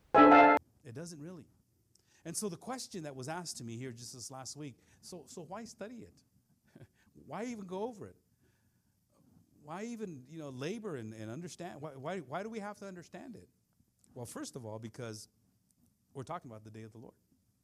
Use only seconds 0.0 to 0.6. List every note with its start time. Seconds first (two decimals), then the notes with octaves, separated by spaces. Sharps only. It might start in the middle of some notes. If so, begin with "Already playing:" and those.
0.15 D4 A4 C5 E5 G#5
0.32 F5 A5